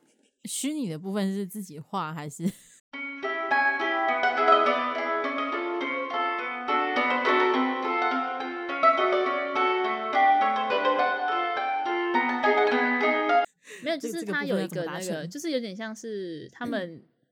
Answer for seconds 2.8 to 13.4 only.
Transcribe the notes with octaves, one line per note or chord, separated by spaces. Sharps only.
C#4
E4 G4
C#4 G#5
E4 G4
B3
F#5
E4 G#4 E5
E5
D#5
B3 D5
E4 G#4
C#4 D5
D#5
F4 A4 D5
C#4 C5
F4 A4
B3
D4 F#4 A4
B3 D5
C5
D4 F#4 A4 B4
A#4
C4 B4
F4 A4
F#5
C4 F5
F4 A4 G5
C#4 F5
E5
F#4 A4 D#5
D5
C#4
F#4 A4
A3
D4 G4
A3 C#5
C5
D4 G4 B4
C5
D4 F#5
F4 A4
D4 G5
F4 A4
B3 A#5
A5
D#4 G#4 G#5
F#5
G#5
B3 G5
D#4 G#4
F5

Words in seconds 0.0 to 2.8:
虚拟的部分是自己画还是